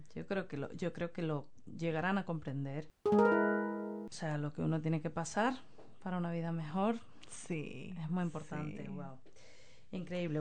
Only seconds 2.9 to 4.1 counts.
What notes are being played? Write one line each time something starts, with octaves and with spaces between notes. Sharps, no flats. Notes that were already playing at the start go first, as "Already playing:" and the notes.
G#4
G#3
A#4
B4
E4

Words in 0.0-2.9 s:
yo creo que lo, yo creo que lo llegarán a comprender.